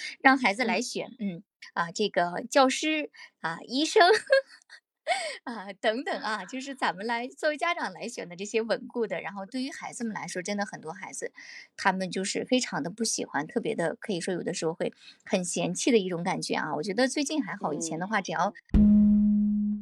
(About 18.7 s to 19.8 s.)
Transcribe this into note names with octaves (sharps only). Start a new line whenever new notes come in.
G#3